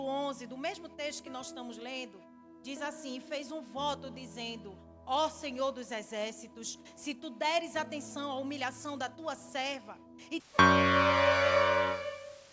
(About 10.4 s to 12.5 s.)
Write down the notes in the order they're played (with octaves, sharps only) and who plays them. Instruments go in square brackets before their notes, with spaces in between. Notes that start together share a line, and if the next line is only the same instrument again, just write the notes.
[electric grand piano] F#2 C#6 G6 [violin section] C#5 D5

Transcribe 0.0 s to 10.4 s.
11, do mesmo texto que nós estamos lendo, diz assim: fez um voto dizendo: Ó Senhor dos exércitos, se tu deres atenção à humilhação da tua serva e